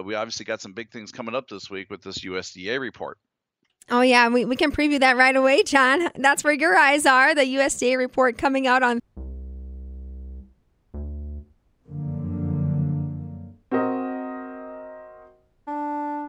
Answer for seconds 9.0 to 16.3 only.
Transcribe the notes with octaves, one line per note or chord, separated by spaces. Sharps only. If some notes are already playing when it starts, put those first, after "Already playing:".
C2
D2
F#1 F2 D3 F#3 A#3
C4 F#4 A#4 D#5
D4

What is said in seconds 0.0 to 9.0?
we obviously got some big things coming up this week with this USDA report. Oh, yeah, we, we can preview that right away, John. That's where your eyes are. The USDA report coming out on